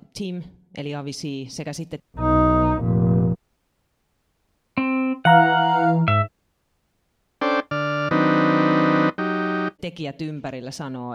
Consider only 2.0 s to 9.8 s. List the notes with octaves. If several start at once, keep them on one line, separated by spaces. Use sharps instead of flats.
B1 D#4
F1 A#2
C4
E3 F5 F#5 A#5 F6
G#2 E5
C#4 D4 A4 C5 D5 G5
D3 D5 F6
D#3 F#3 C4 D4 D#4 B4
F#3 D#4 G4